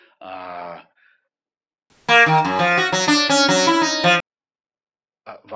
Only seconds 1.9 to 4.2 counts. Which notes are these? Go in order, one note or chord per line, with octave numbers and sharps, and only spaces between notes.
A#3
D#3
F#2
F3
F#4
F#3
D4
C#4
F#3
E4
D#4
F3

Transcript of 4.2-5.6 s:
ah,